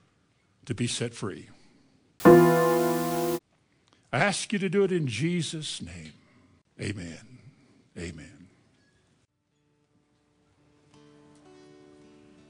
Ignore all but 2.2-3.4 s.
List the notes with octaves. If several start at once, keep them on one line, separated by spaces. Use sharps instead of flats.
E3 B3 F4